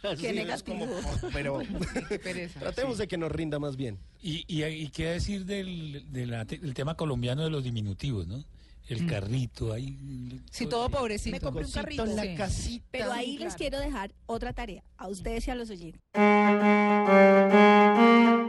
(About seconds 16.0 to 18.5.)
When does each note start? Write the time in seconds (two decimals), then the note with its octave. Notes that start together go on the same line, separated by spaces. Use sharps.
16.16 G#3
16.61 G#3
17.07 G3
17.51 G#3
17.96 A#3